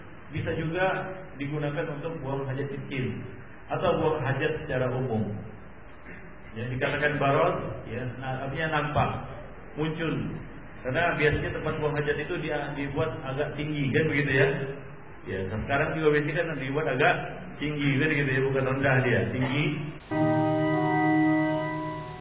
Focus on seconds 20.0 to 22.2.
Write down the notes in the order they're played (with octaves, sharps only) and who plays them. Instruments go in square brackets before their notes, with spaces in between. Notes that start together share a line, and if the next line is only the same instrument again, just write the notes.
[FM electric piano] A#2 D3 D#3 [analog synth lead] D#4 [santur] G4 [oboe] B5
[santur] F#4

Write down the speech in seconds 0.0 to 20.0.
bisa juga digunakan untuk buang hajat kecil atau buang hajat secara umum. Ya, dikatakan barat, ya, nah, artinya nampak, muncul. Karena biasanya tempat buang hajat itu dia dibuat agak tinggi kan begitu ya. Ya, sekarang juga WC kan dibuat agak tinggi kan gitu ya, bukan rendah dia, tinggi.